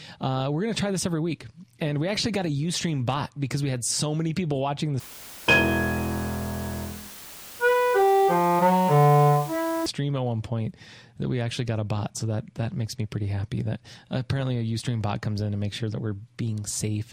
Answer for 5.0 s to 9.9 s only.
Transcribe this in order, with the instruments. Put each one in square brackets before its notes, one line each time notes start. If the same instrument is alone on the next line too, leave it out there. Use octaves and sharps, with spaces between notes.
[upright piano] E1 E3 A#4 G#6 D#7 G7
[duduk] B4
G4
F3
F#3
D3
E4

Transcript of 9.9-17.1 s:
stream at one point that we actually got a bot. So that that makes me pretty happy. That uh, apparently a UStream bot comes in to make sure that we're being safe